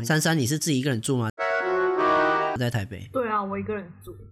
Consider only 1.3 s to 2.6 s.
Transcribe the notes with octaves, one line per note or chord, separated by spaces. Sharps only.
A#4 C#5 E5 F#5
F3 F#4
D#3 D#4 E4 F#4 G4
A#5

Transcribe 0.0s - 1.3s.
珊珊，你是自己一个人住吗？